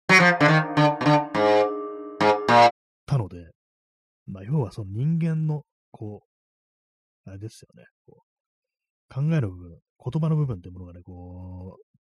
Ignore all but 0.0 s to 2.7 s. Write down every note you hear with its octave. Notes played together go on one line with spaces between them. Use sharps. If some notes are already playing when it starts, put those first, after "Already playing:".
F#3
F3
D3
D#3
D3
B2
D3
G#2
G#2
A#2